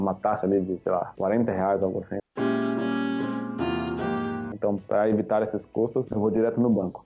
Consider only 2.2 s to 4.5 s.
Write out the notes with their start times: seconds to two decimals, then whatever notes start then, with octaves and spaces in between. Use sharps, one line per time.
2.37 A#2 G#3 C#4 E4 G4
2.77 A#2 G3 A#3 C#4
3.19 A#2 G#3 C4
3.59 E2 C3 E3 A#3 F4
3.99 G#2 F3 A#3 G4